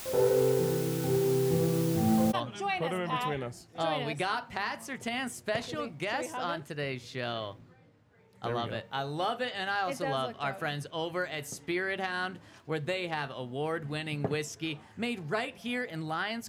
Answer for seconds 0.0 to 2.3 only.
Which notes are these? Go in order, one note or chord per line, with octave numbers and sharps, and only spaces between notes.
C5
C3 A4 B4
E3
C3
E3
A2
C5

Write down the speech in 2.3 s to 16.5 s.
Come join Put us, him in between us. Oh, Join we got Pat Surtain, special we- guest on today's show. I There we love go. it. I love it, and I also love our dope. friends over at Spirit Hound, where they have award-winning whiskey made right here in Lyons,